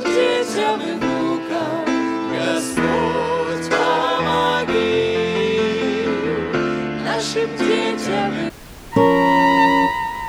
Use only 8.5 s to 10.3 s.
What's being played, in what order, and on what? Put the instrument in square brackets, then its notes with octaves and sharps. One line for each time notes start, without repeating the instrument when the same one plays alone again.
[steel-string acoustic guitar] F3 C#4 A#4 [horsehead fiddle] A#5 B5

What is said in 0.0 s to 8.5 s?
детям и внукам. Господь, помоги нашим детям и